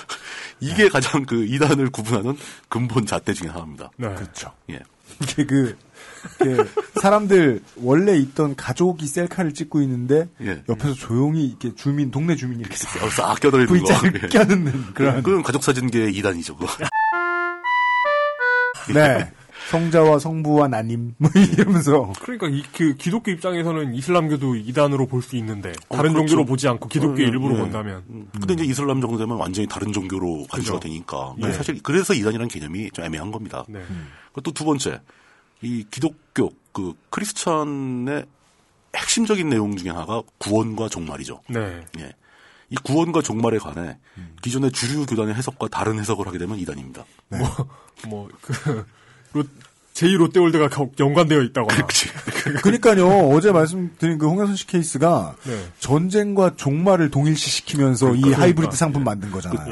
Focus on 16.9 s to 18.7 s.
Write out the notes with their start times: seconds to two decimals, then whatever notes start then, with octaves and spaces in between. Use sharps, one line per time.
16.93 A5
17.12 F4
17.65 B5
18.05 D5
18.40 B4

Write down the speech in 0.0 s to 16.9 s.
이게 가장 그 이단을 구분하는 근본 잣대 중에 하나입니다. 네. 그렇죠. 예. 이게 그 이게 사람들 원래 있던 가족이 셀카를 찍고 있는데 예. 옆에서 조용히 이렇게 주민 동네 주민이 이렇게 어, 싹 거. V자를 예. 껴넣는 그런 그건 가족 사진계의 이단이죠. 그거.